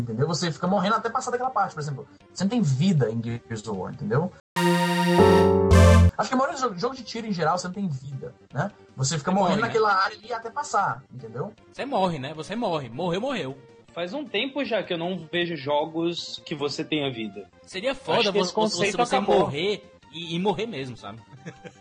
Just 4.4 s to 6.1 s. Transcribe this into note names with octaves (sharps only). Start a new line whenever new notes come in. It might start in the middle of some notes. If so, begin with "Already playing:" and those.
F3 A#5
F#2 G3 A4
F2 A3 C5 D5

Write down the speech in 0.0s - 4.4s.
entendeu? Você fica morrendo até passar daquela parte, por exemplo. Você não tem vida em Gears of War, entendeu?